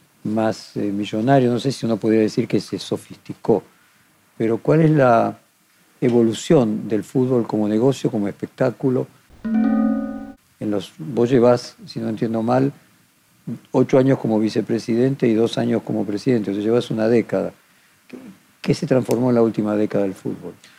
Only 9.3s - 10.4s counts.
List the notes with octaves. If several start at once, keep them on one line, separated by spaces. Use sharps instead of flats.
A3
C4
C#4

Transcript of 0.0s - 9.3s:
más eh, millonario. No sé si uno podría decir que se sofisticó, pero ¿cuál es la evolución del fútbol como negocio, como espectáculo?